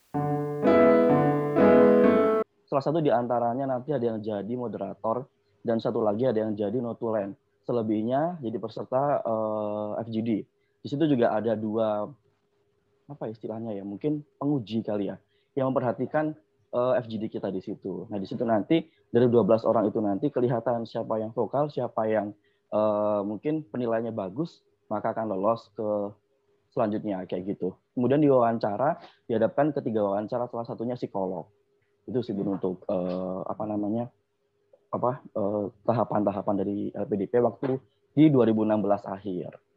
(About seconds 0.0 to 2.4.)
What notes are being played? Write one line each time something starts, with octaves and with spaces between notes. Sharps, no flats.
D3
G#3 B3 E4
D3
G#3 B3 E4
A3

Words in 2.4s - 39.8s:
Salah satu di antaranya nanti ada yang jadi moderator dan satu lagi ada yang jadi notulen. Selebihnya jadi peserta uh, eh, FGD di situ juga ada dua apa istilahnya ya mungkin penguji kali ya yang memperhatikan uh, eh, FGD kita di situ. Nah di situ nanti dari 12 orang itu nanti kelihatan siapa yang vokal, siapa yang uh, mungkin penilaiannya bagus, maka akan lolos ke selanjutnya kayak gitu. Kemudian di wawancara dihadapkan ketiga wawancara salah satunya psikolog. Itu sih Bun untuk uh, apa namanya apa tahapan-tahapan uh, dari LPDP waktu di 2016 akhir.